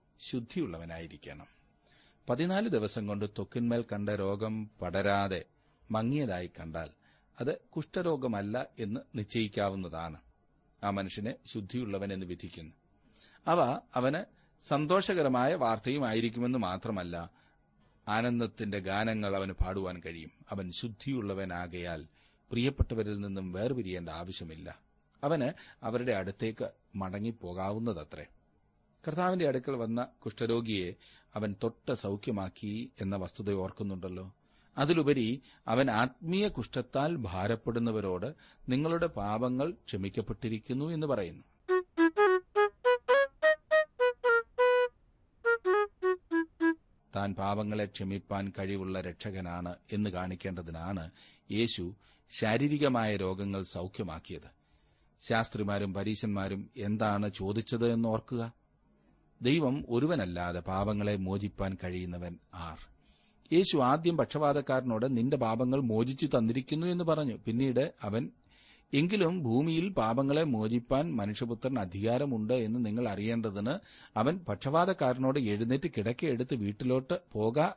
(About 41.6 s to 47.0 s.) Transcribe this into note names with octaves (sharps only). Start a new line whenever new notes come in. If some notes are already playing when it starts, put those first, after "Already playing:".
F#4
E4
G#4
F#4
G#4
B4
B4
C#5
D#5
D#5
B4
B4
A#4
B4
A#4
F#4
G#4
F#4
E4
E4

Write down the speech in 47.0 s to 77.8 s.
താൻ പാപങ്ങളെ ക്ഷമിപ്പാൻ കഴിവുള്ള രക്ഷകനാണ് എന്ന് കാണിക്കേണ്ടതിനാണ് യേശു ശാരീരികമായ രോഗങ്ങൾ സൌഖ്യമാക്കിയത്. ശാസ്ത്രിമാരും പരീശന്മാരും എന്താണ് ചോദിച്ചത് എന്ന് ഓർക്കുക? ദൈവം ഒരുവനല്ലാതെ പാപങ്ങളെ മോചിപ്പാൻ കഴിയുന്നവൻ ആർ? യേശു ആദ്യം പക്ഷപാതക്കാരനോട് നിന്റെ പാപങ്ങൾ മോചിച്ചു തന്നിരിക്കുന്നു എന്ന് പറഞ്ഞു. പിന്നീട് അവൻ എങ്കിലും ഭൂമിയിൽ പാപങ്ങളെ മോചിപ്പാൻ മനുഷ്യപുത്രൻ അധികാരമുണ്ട് എന്ന് നിങ്ങൾ അറിയേണ്ടതിന് അവൻ പക്ഷപാതക്കാരനോട് എഴുന്നേറ്റ് കിടക്കയെടുത്ത് വീട്ടിലോട്ട് പോക